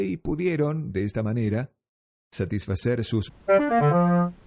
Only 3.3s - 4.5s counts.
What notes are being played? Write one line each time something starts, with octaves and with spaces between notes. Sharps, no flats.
G3
D4
A#3
D3
F3